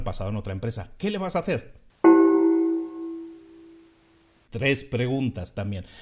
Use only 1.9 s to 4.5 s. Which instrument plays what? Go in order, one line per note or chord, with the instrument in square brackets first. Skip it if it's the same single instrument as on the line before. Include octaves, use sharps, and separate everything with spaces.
[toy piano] E4 G4 C5 F#5 A5